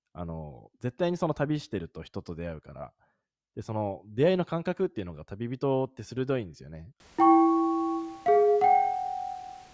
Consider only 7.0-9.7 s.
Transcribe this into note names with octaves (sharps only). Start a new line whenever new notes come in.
E4 G5 C#6
G#4 F5
F#5 G5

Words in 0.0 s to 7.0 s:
あの、絶対にその旅してると人と出会うから、で、その出会いの感覚っていうのが旅人って鋭いんですよね。